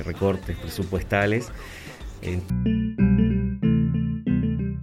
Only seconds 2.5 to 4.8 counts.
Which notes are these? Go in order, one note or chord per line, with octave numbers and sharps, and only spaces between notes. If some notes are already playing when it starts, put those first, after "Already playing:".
Already playing: C2 B2 F#3
A3
C2 B2 F#3 G3
A3
G3
D2 C3 E3 A3
A3
D2 C3 E3 G3 B3
A3
G3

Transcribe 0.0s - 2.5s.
recortes presupuestales en,